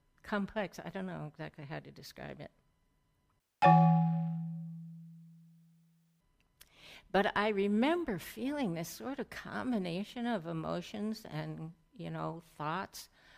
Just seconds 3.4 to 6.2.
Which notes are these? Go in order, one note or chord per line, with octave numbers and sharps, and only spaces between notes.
E3 C#5 F#5 G#5